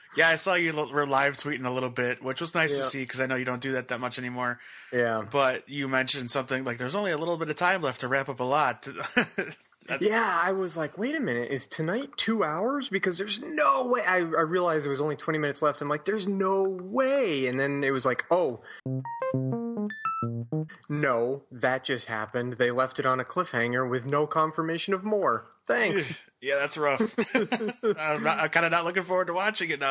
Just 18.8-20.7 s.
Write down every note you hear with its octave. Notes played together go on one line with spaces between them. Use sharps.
C3
A#5
C5
C3
A#3
G#3
A6
E6
A#2
D#3